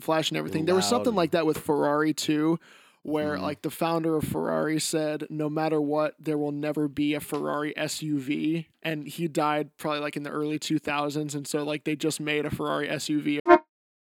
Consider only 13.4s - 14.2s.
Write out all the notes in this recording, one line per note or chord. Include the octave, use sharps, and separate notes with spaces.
D#4 F4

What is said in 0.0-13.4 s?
flashy and everything. There was something and- like that with Ferrari too, where Mhm. like the founder of Ferrari said, no matter what, there will never be a Ferrari SUV, and he died probably like in the early two thousands, and so like they just made a Ferrari SUV